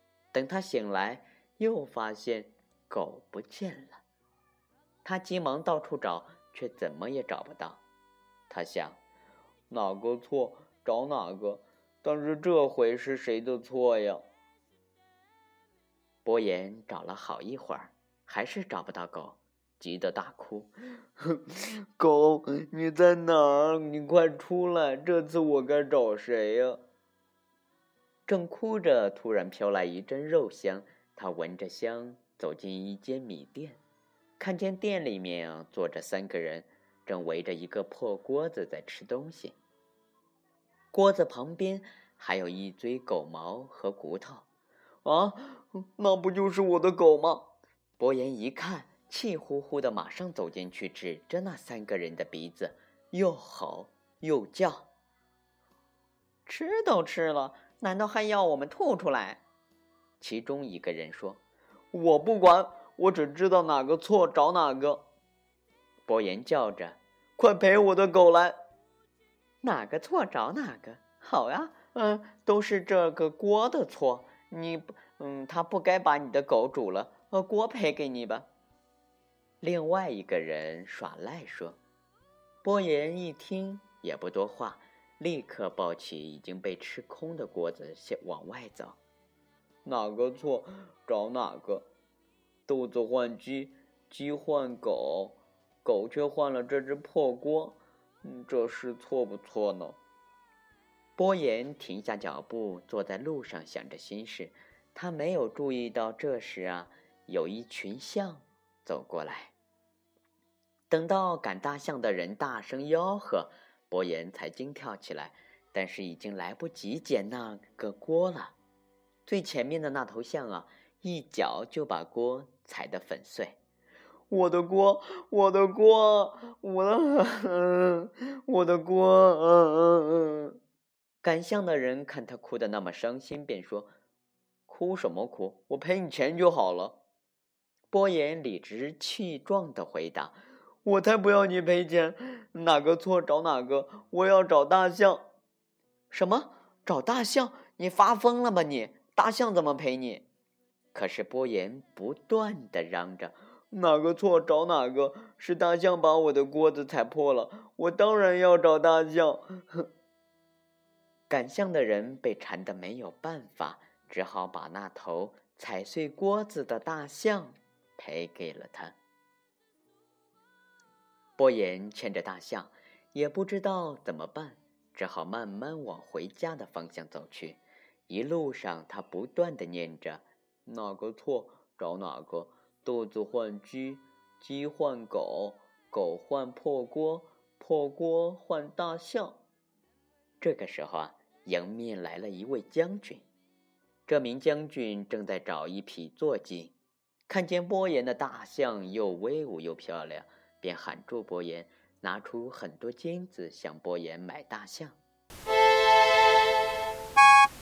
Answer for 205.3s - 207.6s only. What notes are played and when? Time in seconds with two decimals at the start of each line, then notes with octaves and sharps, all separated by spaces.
205.49 A4 C5 E5
207.17 G#5 C#6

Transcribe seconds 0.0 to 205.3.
等他醒来，又发现狗不见了。他急忙到处找，却怎么也找不到。他想，哪个错找哪个，但是这回是谁的错呀？波言找了好一会儿，还是找不到狗。急得大哭：“狗，你在哪儿？你快出来！这次我该找谁呀？”正哭着，突然飘来一阵肉香。他闻着香，走进一间米店，看见店里面坐着三个人，正围着一个破锅子在吃东西。锅子旁边还有一堆狗毛和骨头。啊，那不就是我的狗吗？伯言一看。气呼呼的，马上走进去，指着那三个人的鼻子，又吼又叫：“吃都吃了，难道还要我们吐出来？”其中一个人说：“我不管，我只知道哪个错找哪个。”伯言叫着：“快赔我的狗来！”哪个错找哪个。好呀，嗯，都是这个锅的错。你，嗯，他不该把你的狗煮了。呃，锅赔给你吧。另外一个人耍赖说。波言一听也不多话，立刻抱起已经被吃空的锅子，先往外走。哪个错找哪个，豆子换鸡，鸡换狗，狗却换了这只破锅。嗯，这事错不错呢？波言停下脚步，坐在路上想着心事。他没有注意到，这时啊，有一群象走过来。等到赶大象的人大声吆喝，波言才惊跳起来，但是已经来不及捡那个锅了。最前面的那头象啊，一脚就把锅踩得粉碎。我的锅，我的锅，我的，我的锅！赶象的人看他哭得那么伤心，便说：“哭什么哭？我赔你钱就好了。”波言理直气壮地回答：“我才不要你赔钱！哪个错找哪个，我要找大象。”“什么？找大象？你发疯了吧你？大象怎么赔你？”可是波言不断的嚷着：“哪个错找哪个，是大象把我的锅子踩破了，我当然要找大象。”哼。赶象的人被缠得没有办法，只好把那头踩碎锅子的大象赔给了他。波言牵着大象，也不知道怎么办，只好慢慢往回家的方向走去。一路上，他不断的念着：“哪个错找哪个，肚子换鸡，鸡换狗，狗换破锅，破锅换大象。”这个时候啊。迎面来了一位将军，这名将军正在找一匹坐骑，看见波言的大象又威武又漂亮，便喊住伯言，拿出很多金子向伯言买大象，